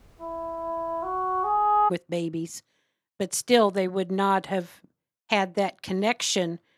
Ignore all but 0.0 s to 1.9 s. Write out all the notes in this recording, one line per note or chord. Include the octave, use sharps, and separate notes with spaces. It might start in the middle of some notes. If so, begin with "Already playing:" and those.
E4
F#4
G#4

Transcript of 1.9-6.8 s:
with babies, but still they would not have had that connection